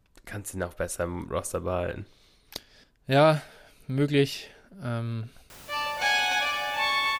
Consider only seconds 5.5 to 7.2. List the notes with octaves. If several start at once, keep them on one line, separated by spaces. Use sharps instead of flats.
D5 A5
F#5 G#5
D5
A5 C#6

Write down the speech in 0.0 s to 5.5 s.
kannst du ihn auch besser im Roster behalten. Ja, möglich. Ähm,